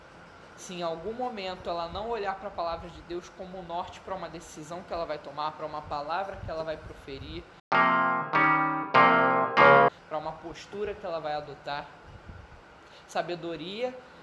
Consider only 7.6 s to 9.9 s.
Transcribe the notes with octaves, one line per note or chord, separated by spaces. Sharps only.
C3 F3 A#3
D#3 G3 C#4
C2 C3 F3 A#3
C#2 C#3 F3 A#3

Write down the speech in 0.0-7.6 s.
Se em algum momento ela não olhar para a palavra de Deus como norte para uma decisão que ela vai tomar, para uma palavra que ela vai proferir,